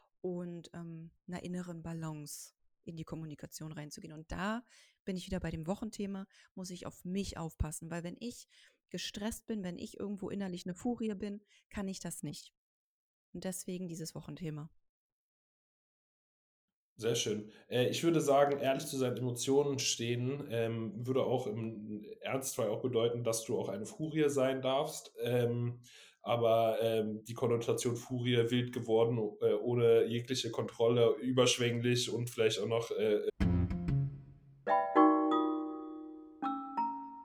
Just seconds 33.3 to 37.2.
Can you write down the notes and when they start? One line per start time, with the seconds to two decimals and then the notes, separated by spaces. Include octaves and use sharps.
33.40 A1 F2
33.70 F3
33.88 C#3
34.67 B4 D5 E5 G5 B5
34.95 D#4 F#4 A#4 D5 G5 C#6
35.31 F4 D#6
36.42 C#4 D6 E6
36.77 A#5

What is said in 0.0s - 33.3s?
und ähm, einer inneren Balance in die Kommunikation reinzugehen. Und da bin ich wieder bei dem Wochenthema, muss ich auf mich aufpassen, weil wenn ich gestresst bin, wenn ich irgendwo innerlich eine Furie bin, kann ich das nicht. Und deswegen dieses Wochenthema. Sehr schön. Äh, ich würde sagen, ehrlich zu seinen Emotionen stehen, ähm, würde auch im Ernstfall auch bedeuten, dass du auch eine Furie sein darfst. Ähm, aber ähm, die Konnotation Furie wild geworden, äh, ohne jegliche Kontrolle, überschwänglich und vielleicht auch noch äh,